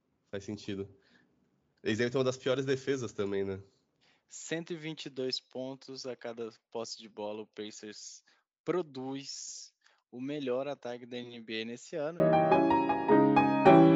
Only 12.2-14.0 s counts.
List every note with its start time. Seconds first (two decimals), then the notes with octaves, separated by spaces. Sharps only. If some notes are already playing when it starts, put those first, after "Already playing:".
Already playing: E3 G3 A#3 D#4 C#5 D#5 E5
12.33 G5
12.51 G3 C#4 E4 G#5
12.70 A#5
12.89 G#5
13.08 C#3 G#3 D#4 A#5
13.36 G#5
13.65 E3 G3 C#4 E4 G5